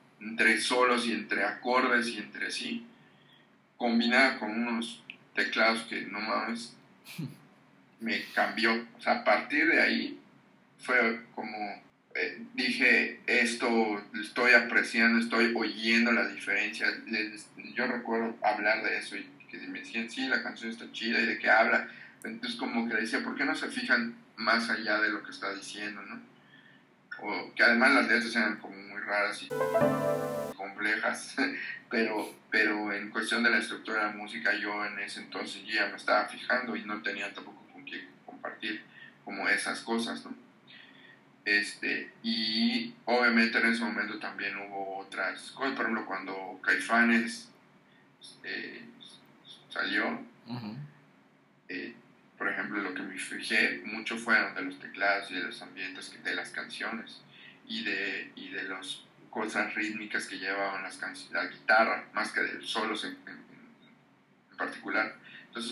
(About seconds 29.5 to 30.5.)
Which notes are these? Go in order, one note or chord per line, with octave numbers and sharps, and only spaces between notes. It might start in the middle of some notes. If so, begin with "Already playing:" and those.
Already playing: D3 C4 A4 B4
C5
E5
D3 A3 C4 D5